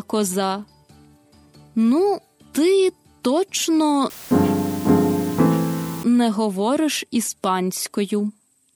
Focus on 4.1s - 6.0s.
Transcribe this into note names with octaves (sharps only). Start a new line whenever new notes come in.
G2 D3 F3 G#3 C4
G2 D3 F3 G#3 C4
E3 A3 C4 E4